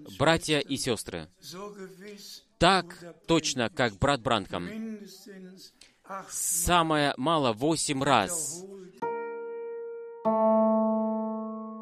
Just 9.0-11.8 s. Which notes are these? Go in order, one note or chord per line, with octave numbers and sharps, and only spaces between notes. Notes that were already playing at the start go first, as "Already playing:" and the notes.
A#4
A3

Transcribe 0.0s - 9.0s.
братья и сестры, так точно, как брат Бранхам, самое мало восемь раз